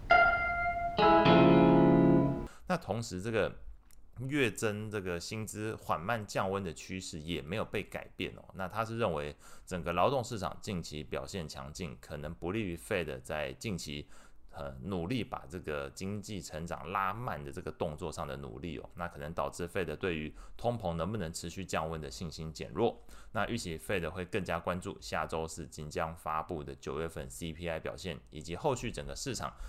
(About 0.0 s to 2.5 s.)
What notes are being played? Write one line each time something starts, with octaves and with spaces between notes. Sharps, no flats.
F5
G#3 E4
C#3 F3 G#3 A#3 D4 E4